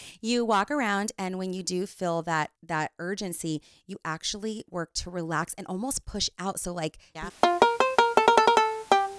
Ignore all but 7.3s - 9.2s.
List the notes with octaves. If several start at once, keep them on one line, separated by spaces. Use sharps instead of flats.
F4
A#4
C5
A#4
A4
A#4
A4
A#4
A4
G4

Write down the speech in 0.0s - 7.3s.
you walk around and when you do feel that that urgency, you actually work to relax and almost push out. So like Yeah.